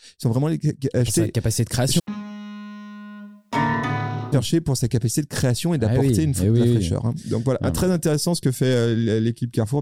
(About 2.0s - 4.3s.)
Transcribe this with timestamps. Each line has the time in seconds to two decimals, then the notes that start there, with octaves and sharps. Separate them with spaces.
2.08 G#3
3.53 E1 A1 D#2 D3 E3 A#3
3.83 A2 D3 D#3 B3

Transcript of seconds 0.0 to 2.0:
Ils sont vraiment allés capacité de création.